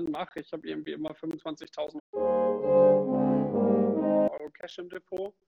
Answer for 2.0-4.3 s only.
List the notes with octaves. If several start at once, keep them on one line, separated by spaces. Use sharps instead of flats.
D#2 D#3 G3 A#3 G#4 C5
D#2 D3 G3 G#4 C5
D2 D3 G#3 C4
G#2 G3 A#3
D#3 G#3 C4 D#4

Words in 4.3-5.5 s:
Euro Cash im Depot.